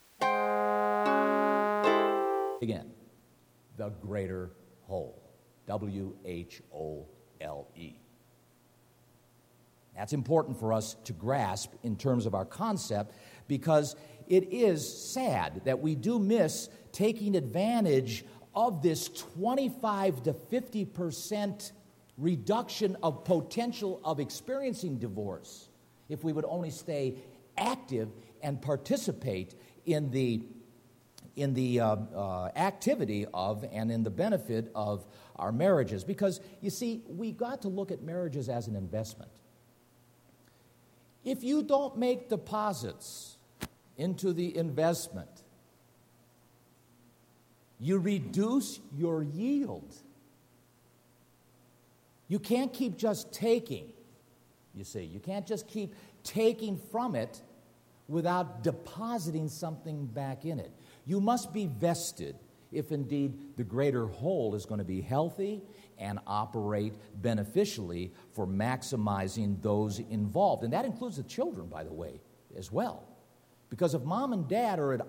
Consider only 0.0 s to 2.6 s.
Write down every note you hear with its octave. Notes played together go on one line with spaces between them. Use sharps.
G#3 C5 F#5 G5
C#4 F#4
E4 G4 A4 C5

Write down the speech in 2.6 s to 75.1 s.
again, the greater whole. W H O L E. That's important for us to grasp in terms of our concept because it is sad that we do miss taking advantage of this 25 to 50 percent reduction of potential of experiencing divorce if we would only stay active and participate in the in the uh, uh, activity of and in the benefit of our marriages. Because you see we got to look at marriages as an investment if you don't make deposits into the investment, you reduce your yield. You can't keep just taking, you see. You can't just keep taking from it without depositing something back in it. You must be vested if indeed the greater whole is going to be healthy and operate beneficially for maximizing those involved. And that includes the children, by the way, as well. Because if mom and dad are at